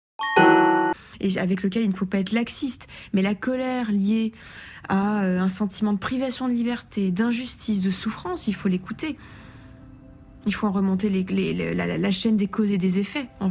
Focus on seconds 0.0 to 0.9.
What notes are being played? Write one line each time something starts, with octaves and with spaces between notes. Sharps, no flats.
A5 C#6 A#6
D#3 E3 F#3 A5 F#6 F#7